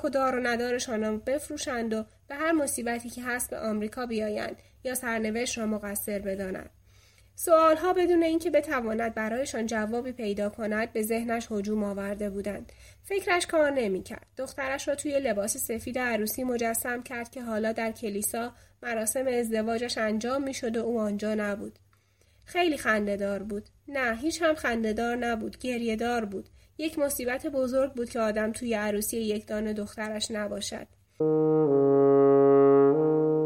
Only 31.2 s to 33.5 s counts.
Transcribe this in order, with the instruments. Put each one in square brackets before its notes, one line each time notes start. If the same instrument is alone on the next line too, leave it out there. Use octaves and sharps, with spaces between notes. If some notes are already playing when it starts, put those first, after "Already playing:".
Already playing: [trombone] D#3
C#3
D#3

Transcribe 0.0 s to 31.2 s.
و دار و ندارشان را بفروشند و به هر مصیبتی که هست به آمریکا بیایند یا سرنوشت را مقصر بداند سوالها بدون اینکه بتواند برایشان جوابی پیدا کند به ذهنش هجوم آورده بودند. فکرش کار نمی‌کرد. دخترش را توی لباس سفید عروسی مجسم کرد که حالا در کلیسا مراسم ازدواجش انجام می‌شد و او آنجا نبود. خیلی خندهدار بود. نه هیچ هم خندهدار نبود. گریهدار بود. یک مصیبت بزرگ بود که آدم توی عروسی یک دانه دخترش نباشد.